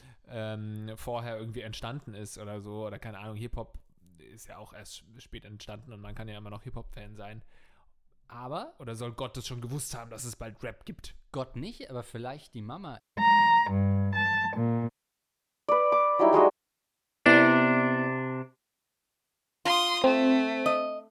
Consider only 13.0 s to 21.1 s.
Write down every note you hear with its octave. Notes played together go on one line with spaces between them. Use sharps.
A#5
G2
A5
A#2
B4 D5
D6
F#3 G3 D#4 E4
G3 G#3 F#4 D#5
C3 B3 D4 E4 D5
F4 C6 D#6
A3 C4
D#5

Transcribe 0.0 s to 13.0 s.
ähm, vorher irgendwie entstanden ist oder so. Oder keine Ahnung, Hip-Hop ist ja auch erst spät entstanden und man kann ja immer noch Hip-Hop-Fan sein. Aber Oder soll Gott das schon gewusst haben, dass es bald Rap gibt? Gott nicht, aber vielleicht die Mama.